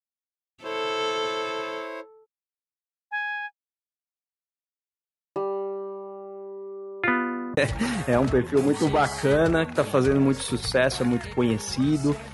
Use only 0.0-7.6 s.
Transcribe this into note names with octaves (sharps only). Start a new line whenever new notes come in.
E4 A4 C5 C#5
G#5
G3
B3 F4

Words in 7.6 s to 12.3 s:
é um perfil muito bacana, que está fazendo muito sucesso, é muito conhecido.